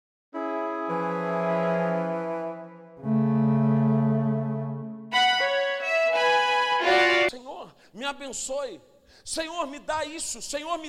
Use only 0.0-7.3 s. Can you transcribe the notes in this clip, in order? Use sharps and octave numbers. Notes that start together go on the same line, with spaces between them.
C#4 E4 G#4
E3 F3
C#3 A3
F#5 B5
C#5
E5
B4 G#5 B5
F4 F#4 D5 F5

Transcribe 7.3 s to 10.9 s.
Senhor, me abençoe. Senhor, me dá isso, Senhor, me